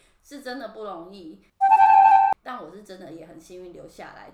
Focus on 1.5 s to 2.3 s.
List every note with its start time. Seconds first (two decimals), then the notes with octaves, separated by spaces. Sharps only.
1.61 G5
1.70 A5
1.78 G5
1.86 A5
1.94 G5
2.03 A5
2.11 G5